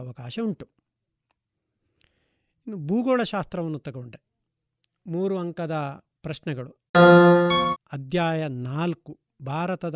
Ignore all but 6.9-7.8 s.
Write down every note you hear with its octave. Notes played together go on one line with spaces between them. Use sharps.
F3
C#6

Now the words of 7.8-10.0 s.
ಅಧ್ಯಾಯ ನಾಲ್ಕು, ಭಾರತದ